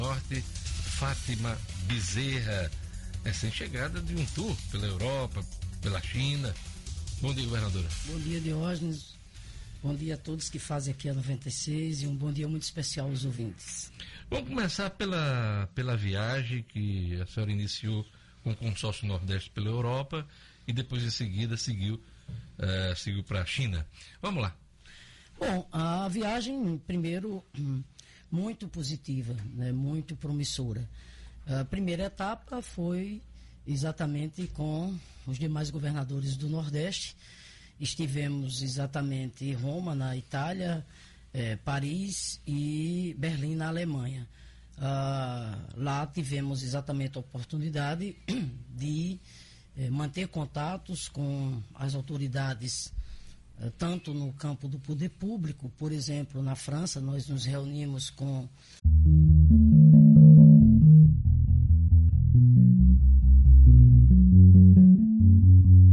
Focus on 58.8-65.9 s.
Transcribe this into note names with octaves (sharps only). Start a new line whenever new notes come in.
D#2
D#3
D#2
A3
D#3
A3
D#3
A3
E1
D#3
E1
E1
E1
E2
E2
E1
B2
F#3
C2
C2
C2
C2
B2
C2
F#3
F#2
F#3
F#3
A3
F#2
F#2
F#2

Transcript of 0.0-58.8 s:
Norte, Fátima Bezerra recém-chegada de um tour pela Europa, pela China. Bom dia, governadora. Bom dia, Diógenes. Bom dia a todos que fazem aqui a 96 e um bom dia muito especial aos ouvintes. Vamos começar pela, pela viagem que a senhora iniciou com o consórcio Nordeste pela Europa e depois em seguida seguiu, uh, seguiu para a China. Vamos lá. Bom, a viagem, primeiro, muito positiva, né, muito promissora. A primeira etapa foi exatamente com os demais governadores do Nordeste. Estivemos exatamente em Roma, na Itália, eh, Paris e Berlim, na Alemanha. Ah, lá tivemos exatamente a oportunidade de eh, manter contatos com as autoridades, eh, tanto no campo do poder público, por exemplo, na França, nós nos reunimos com